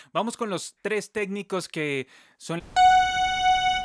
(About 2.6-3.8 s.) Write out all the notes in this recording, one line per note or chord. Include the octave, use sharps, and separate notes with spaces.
F#5